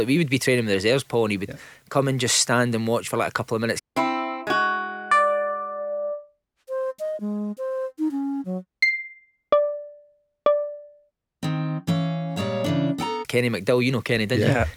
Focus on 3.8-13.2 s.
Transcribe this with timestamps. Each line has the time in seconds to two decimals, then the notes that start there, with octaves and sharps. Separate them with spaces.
3.96 C4 E4
4.47 G#3 F#4
5.11 D5
6.69 C5
7.00 D#5
7.21 G#3
7.58 C5
7.99 D#4
8.11 C#4
8.45 F#3
8.82 C7
9.52 D5
10.46 D5
11.43 D#3 C4
11.87 E3 C#4 F5
12.36 A#2 G3 G#3 C#5 F5
12.64 C#3 E3 D4
12.98 B3 A4 G5 A#5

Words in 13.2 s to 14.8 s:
Kenny McDowell, you know Kenny, didn't Yeah. you?